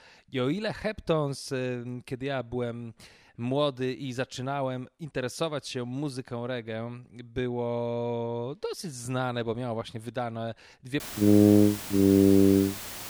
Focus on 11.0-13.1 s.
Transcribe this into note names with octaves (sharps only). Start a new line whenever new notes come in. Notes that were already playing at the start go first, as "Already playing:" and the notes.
G#2
G2